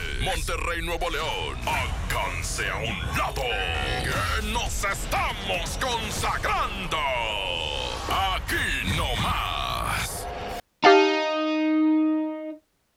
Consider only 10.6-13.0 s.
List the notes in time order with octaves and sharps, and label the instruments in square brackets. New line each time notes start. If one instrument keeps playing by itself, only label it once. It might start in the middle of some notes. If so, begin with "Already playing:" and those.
[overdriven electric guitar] D#4 [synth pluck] G4 F5 A5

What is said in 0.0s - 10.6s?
Monterrey, Nuevo León. Alcance a un lado. Que nos estamos consagrando. Aquí